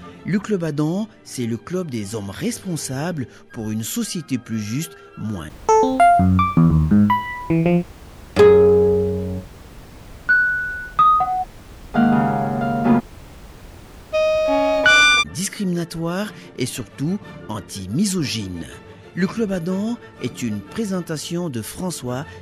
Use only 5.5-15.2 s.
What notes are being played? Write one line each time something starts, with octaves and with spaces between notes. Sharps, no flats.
A4
C4
F5
F#2
D6
E2
D#2
G#2
B5
E3
F3
F#2 G#4
F#6
D#6
F#5
G#2 D#3 A#3 F5 F#5
D#2 C#3
F5
F#2 A2 C#3 A#3 B3 F4
D#5
C#4
D6 F#6